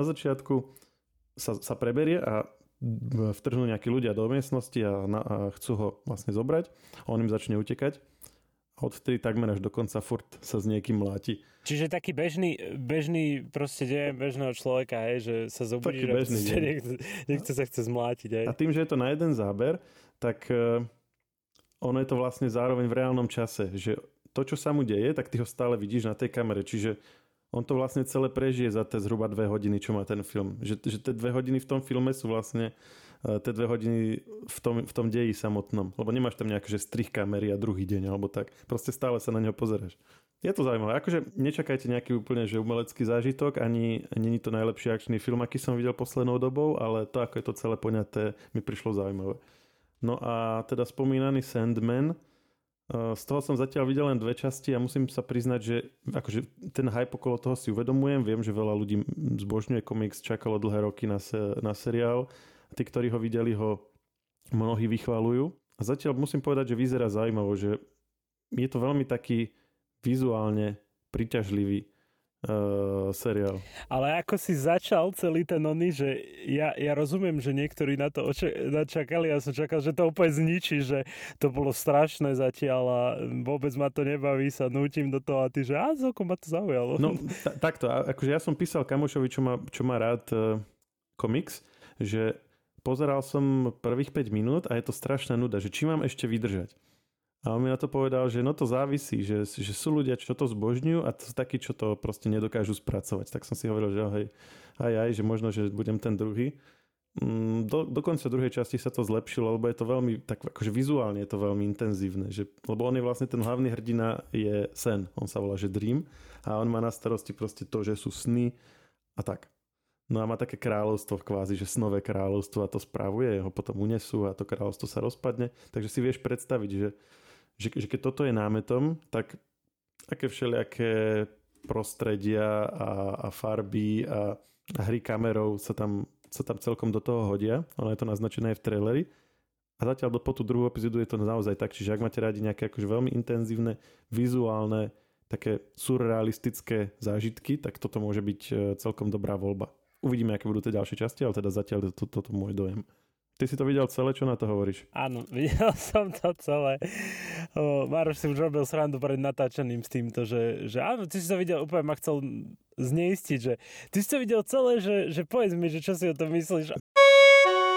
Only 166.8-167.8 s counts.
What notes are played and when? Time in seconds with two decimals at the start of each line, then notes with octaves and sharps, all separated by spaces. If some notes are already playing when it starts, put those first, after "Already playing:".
166.96 C#5
167.45 F#4